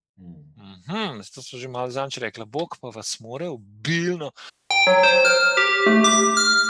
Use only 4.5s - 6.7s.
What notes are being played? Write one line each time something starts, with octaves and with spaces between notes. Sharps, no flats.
G5
F#3
C5
F6
G4
A3
D6
F6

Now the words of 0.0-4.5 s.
Mm -hmm, to so že malo zanč rekla. Bog pa vas mora obilno